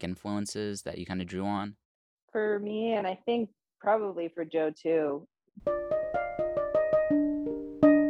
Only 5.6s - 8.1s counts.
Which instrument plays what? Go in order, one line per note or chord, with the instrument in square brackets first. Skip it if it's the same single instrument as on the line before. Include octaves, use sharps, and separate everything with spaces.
[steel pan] F4 D5
D#5
C5
D5 F5
F4 D#5
D5
C5 D#5
D#5
D4
G4 A#4
D4 D#5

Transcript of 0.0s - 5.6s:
influences that you kind of drew on? For me, and I think probably for Joe too,